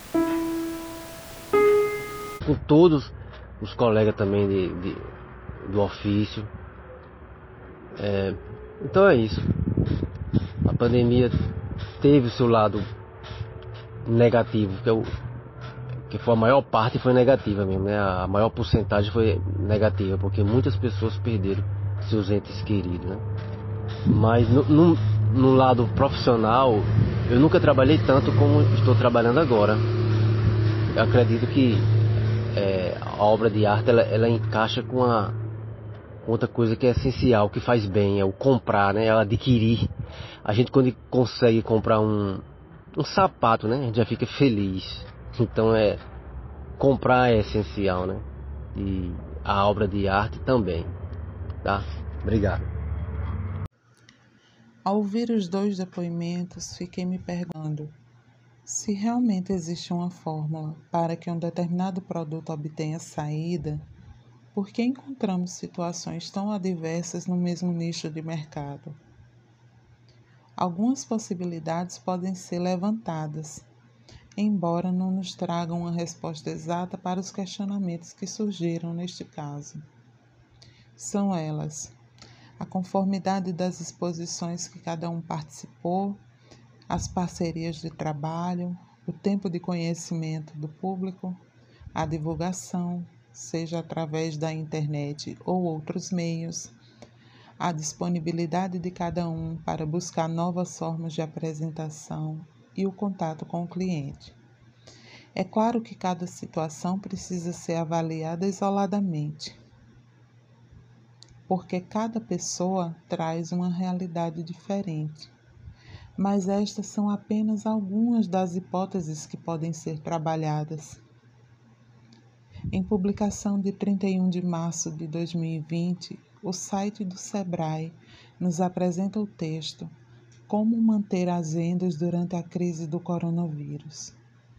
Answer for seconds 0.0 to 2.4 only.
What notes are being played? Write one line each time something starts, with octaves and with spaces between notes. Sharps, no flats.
E4
G#4